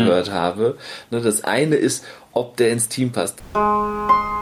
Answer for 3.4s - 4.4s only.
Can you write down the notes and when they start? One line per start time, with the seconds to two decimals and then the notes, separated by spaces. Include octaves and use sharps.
3.55 G#3
4.09 C6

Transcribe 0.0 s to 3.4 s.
gehört habe. Ne, das eine ist, ob der ins Team passt.